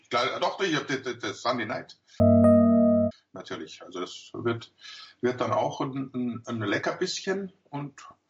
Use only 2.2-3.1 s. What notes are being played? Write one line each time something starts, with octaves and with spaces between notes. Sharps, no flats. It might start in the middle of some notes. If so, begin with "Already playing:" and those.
Already playing: G2 A#3 D#5 E5
D#5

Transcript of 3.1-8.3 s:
natürlich. Also das wird, wird dann auch ein, ein, ein lecker bisschen und